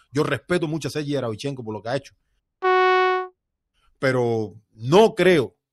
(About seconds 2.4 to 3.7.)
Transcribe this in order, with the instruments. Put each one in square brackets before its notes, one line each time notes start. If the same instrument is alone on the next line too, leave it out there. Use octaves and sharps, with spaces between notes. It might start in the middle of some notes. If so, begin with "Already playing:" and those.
[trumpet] F#4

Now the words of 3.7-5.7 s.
pero no creo,